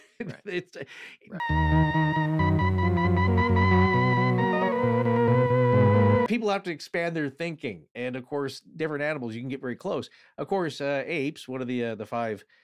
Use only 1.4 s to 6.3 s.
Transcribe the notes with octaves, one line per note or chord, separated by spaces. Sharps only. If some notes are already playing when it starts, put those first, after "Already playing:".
Already playing: A#5
D#2
D#3
D#3
D#3
F#2 B5
F#2 B5
F3 B5
B5
F#2
B5
A#3
B5
F#2
B5
F#3
B2
F#3
A#3 A#5
D#5
A#3 C#5
B4
A#2
A#3 B4
A#4
B2 B4
B2
G#2
A#3